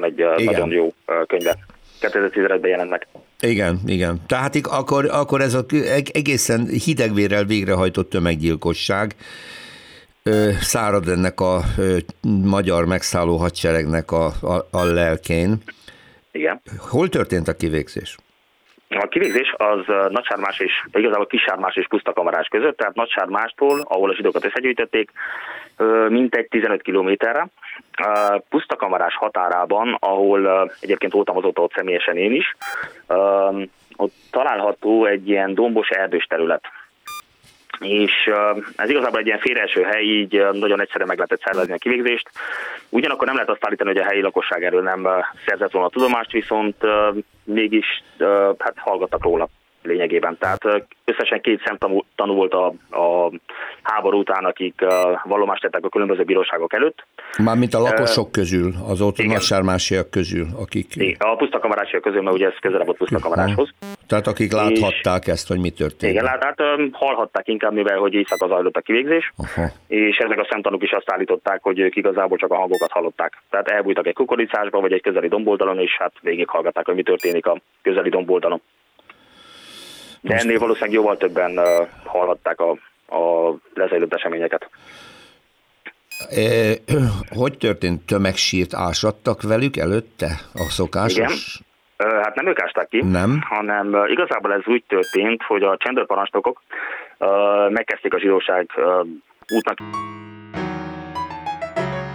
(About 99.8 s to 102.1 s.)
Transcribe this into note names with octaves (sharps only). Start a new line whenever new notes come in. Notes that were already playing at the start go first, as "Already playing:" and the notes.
Already playing: G#2 E3
C#6
E2 D#3 F#3
B5
A5
G#5
E5
C#2 C#3 F#3 E5
C#5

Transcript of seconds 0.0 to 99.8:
van egy igen. nagyon jó könyve. 2015-ben jelent meg. Igen, igen. Tehát akkor, akkor ez a egészen hidegvérrel végrehajtott tömeggyilkosság, szárad ennek a magyar megszálló hadseregnek a, a, a lelkén. Igen. Hol történt a kivégzés? A kivégzés az Nagysármás és igazából Kisármás és Pusztakamarás között, tehát Nagysármástól, ahol a zsidókat összegyűjtötték, mintegy 15 kilométerre. Pusztakamarás határában, ahol egyébként voltam azóta ott személyesen én is, ott található egy ilyen dombos erdős terület és ez igazából egy ilyen félreeső hely, így nagyon egyszerűen meg lehetett szervezni a kivégzést. Ugyanakkor nem lehet azt állítani, hogy a helyi lakosság erről nem szerzett volna tudomást, viszont mégis hát hallgattak róla lényegében. Tehát összesen két szemtanú volt a, a háború után, akik vallomást tettek a különböző bíróságok előtt. Mármint a lakosok közül, az ott nagysármásiak közül, akik... Igen, a pusztakamarásiak közül, mert ugye ez közelebb volt pusztakamáráshoz. Tehát akik láthatták és... ezt, hogy mi történt. Igen, lát, hát hallhatták inkább, mivel hogy éjszaka zajlott a kivégzés, Aha. és ezek a szemtanúk is azt állították, hogy ők igazából csak a hangokat hallották. Tehát elbújtak egy kukoricásba, vagy egy közeli domboldalon, és hát végighallgatták, hogy mi történik a közeli domboldalon. De ennél valószínűleg jóval többen hallhatták a, a lezajlott eseményeket. E, hogy történt? Tömegsírt ásattak velük előtte a szokásos? Igen. Hát nem ők ásták ki, nem. hanem igazából ez úgy történt, hogy a csendőrparancsnokok megkezdték a zsidóság útnak